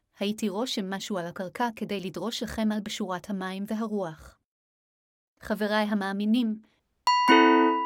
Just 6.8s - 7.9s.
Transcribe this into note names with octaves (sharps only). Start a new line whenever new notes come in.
B5
C4 E4 A4 B5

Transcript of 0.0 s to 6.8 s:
הייתי רושם משהו על הקרקע כדי לדרוש לכם על בשורת המים והרוח. חבריי המאמינים,